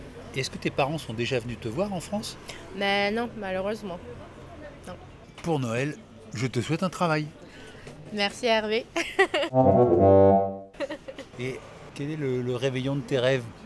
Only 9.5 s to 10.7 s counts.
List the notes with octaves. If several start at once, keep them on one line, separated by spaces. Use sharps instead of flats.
C3
G2
B2
F2
G2